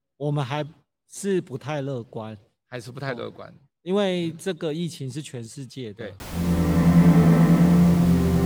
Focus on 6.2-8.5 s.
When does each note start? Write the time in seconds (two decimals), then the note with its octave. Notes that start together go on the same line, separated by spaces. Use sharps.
6.31 E2 D3 F3 A3 C4
7.95 E2 C3 F3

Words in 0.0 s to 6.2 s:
我们还是不太乐观，还是不太乐观。因为这个疫情是全世界的，对，